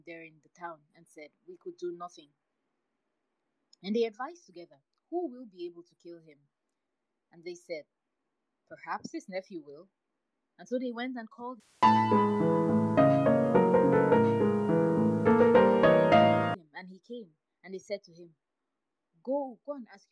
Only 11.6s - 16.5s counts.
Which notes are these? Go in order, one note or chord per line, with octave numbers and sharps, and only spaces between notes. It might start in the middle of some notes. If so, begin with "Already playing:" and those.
A2 A5 B5
G#3
E3
A2
C#3 D#5 F5
A#3 C#5 D#5
F#3 A#4
A#4 C5
C#3
A4 B4
A2 A#4
G#3
E3
A2
A#3 A4
A#4
G3 A#4 C5
E3 C#5 D#5
A2 D#5 F5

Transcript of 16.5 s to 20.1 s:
him, and he came. And they said to him, Go, go and ask